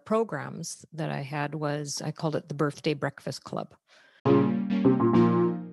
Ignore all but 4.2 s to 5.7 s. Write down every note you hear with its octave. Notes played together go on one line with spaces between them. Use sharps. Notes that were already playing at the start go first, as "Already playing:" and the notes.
A#2 C#3 G3 A#3 C#4
G3 A#3 C#4
C3
A#2
A#2 F3 A#3 D#4 A#4